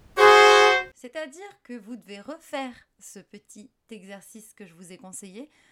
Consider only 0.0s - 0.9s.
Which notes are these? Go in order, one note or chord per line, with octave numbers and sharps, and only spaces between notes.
F#4 G#4 C5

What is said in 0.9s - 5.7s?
C'est-à-dire que vous devez refaire ce petit exercice que je vous ai conseillé,